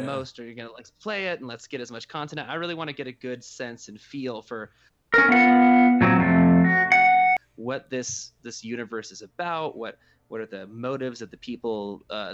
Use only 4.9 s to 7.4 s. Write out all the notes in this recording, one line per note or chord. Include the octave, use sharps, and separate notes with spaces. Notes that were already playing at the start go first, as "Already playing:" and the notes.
C#4 A#4
B3 F4 F#5
A#2 F#3 C4
F2 C3 A3
F#4
F#5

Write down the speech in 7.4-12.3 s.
what this this universe is about what what are the motives of the people uh,